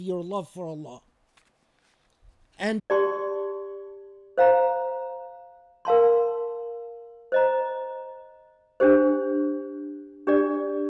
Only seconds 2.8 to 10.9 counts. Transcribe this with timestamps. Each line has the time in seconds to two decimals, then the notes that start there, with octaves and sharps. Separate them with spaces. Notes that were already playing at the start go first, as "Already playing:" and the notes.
2.90 G4 D5 A5 C6
4.38 C5 F5 A#5
5.85 A#4 F5 A5 C6
7.32 C5 D#5 A#5
8.80 D4 G4 C5
10.27 D4 G4 D5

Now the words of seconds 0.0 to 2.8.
your love for Allah and